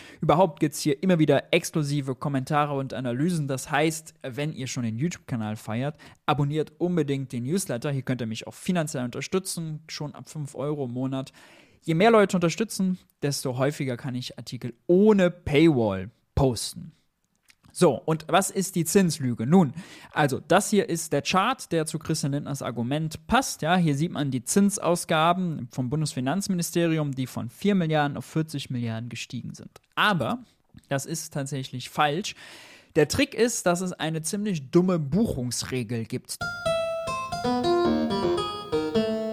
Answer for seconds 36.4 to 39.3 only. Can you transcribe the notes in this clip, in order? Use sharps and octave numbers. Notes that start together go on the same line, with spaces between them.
F5
E5
C5
F5
B3
F4
D#2
G3
F2
G#4
D#3
A3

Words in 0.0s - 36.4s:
Überhaupt gibt es hier immer wieder exklusive Kommentare und Analysen. Das heißt, wenn ihr schon den YouTube-Kanal feiert, abonniert unbedingt den Newsletter. Hier könnt ihr mich auch finanziell unterstützen, schon ab 5 Euro im Monat. Je mehr Leute unterstützen, desto häufiger kann ich Artikel ohne Paywall posten. So, und was ist die Zinslüge? Nun, also das hier ist der Chart, der zu Christian Lindners Argument passt. Ja, hier sieht man die Zinsausgaben vom Bundesfinanzministerium, die von 4 Milliarden auf 40 Milliarden gestiegen sind. Aber das ist tatsächlich falsch. Der Trick ist, dass es eine ziemlich dumme Buchungsregel gibt.